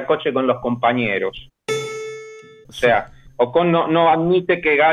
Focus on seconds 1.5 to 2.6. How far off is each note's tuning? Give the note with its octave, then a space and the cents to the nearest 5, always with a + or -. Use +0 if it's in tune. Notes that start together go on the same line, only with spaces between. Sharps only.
A4 -10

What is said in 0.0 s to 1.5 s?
a coche con los compañeros.